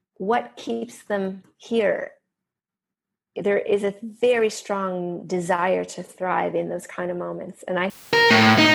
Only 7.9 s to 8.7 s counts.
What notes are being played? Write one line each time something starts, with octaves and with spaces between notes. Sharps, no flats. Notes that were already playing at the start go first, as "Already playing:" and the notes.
A#4
A2
D#4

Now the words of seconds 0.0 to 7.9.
what keeps them here there is a very strong desire to thrive in those kind of moments and i